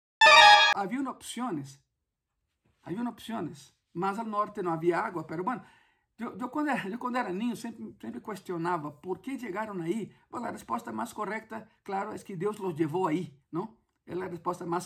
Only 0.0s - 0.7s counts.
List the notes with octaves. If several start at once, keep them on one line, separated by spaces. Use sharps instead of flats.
A5
D#5
D6
A#5
G#5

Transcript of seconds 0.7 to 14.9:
Había opciones, había opciones. Más al norte no había agua, pero bueno, eu, eu, quando era, eu, quando era niño, sempre, sempre questionava por que chegaram aí. Bueno, a resposta mais correta, claro, é que Deus os levou aí, não? É a resposta mais.